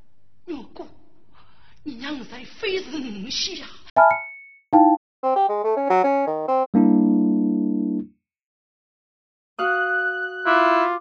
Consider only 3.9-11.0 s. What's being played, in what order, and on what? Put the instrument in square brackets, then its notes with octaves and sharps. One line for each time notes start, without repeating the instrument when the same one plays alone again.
[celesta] E5 G#5 A5 B5 F6
C#7
D#4 E4 F5 G5 A5
[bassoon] C4
G4
G#3
A3
C#4
F#3
C#4
D#3
C4
[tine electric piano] G3 A#3 D4 E4
[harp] F#4 F5 D#6 [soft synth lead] F#6
[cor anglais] E4 [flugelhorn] F4 [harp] D6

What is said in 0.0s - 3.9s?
如果你娘在非是你死呀，